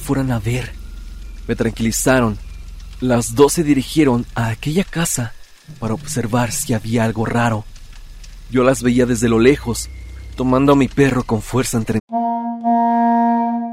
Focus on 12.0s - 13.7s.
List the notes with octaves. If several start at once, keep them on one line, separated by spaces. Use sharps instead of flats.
A#3
A#3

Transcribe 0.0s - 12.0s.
fueran a ver. Me tranquilizaron. Las dos se dirigieron a aquella casa para observar si había algo raro. Yo las veía desde lo lejos, tomando a mi perro con fuerza entre